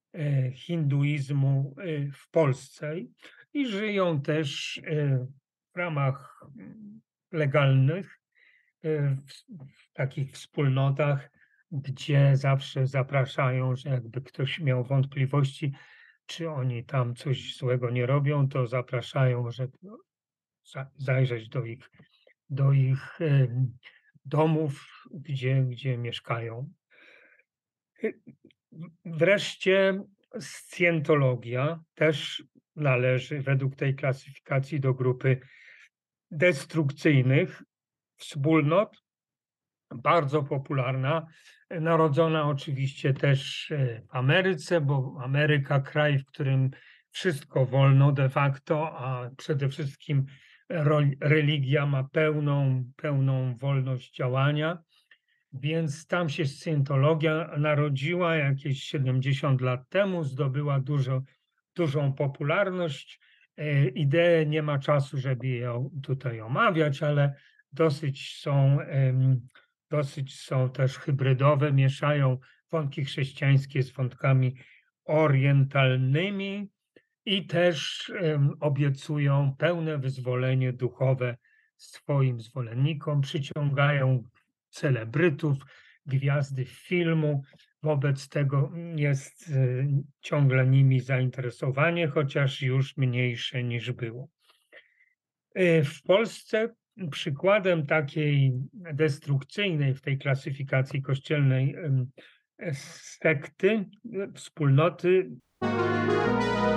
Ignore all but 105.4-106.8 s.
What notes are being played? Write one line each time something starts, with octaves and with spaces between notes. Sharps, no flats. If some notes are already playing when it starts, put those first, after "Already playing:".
G#2 D#3 A#3 F#4
F4
F4
G#4
A#1 A#2 G#3 B3 A#4
B4
D#5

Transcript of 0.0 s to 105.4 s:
hinduizmu w Polsce i żyją też w ramach legalnych, w takich wspólnotach, gdzie zawsze zapraszają, że jakby ktoś miał wątpliwości, czy oni tam coś złego nie robią, to zapraszają, żeby zajrzeć do ich, do ich domów, gdzie, gdzie mieszkają. Wreszcie scjentologia też należy według tej klasyfikacji do grupy destrukcyjnych wspólnot, bardzo popularna, narodzona oczywiście też e, w Ameryce, bo Ameryka kraj, w którym wszystko wolno de facto, a przede wszystkim religia ma pełną, pełną wolność działania. Więc tam się scjentologia narodziła jakieś 70 lat temu, zdobyła dużo, dużą popularność. E, Idee nie ma czasu, żeby ją tutaj omawiać, ale dosyć są, dosyć są też hybrydowe, mieszają wątki chrześcijańskie z wątkami orientalnymi i też obiecują pełne wyzwolenie duchowe swoim zwolennikom, przyciągają celebrytów, gwiazdy filmu. Wobec tego jest e, ciągle nimi zainteresowanie, chociaż już mniejsze niż było. E, w Polsce przykładem takiej destrukcyjnej w tej klasyfikacji kościelnej sekty, wspólnoty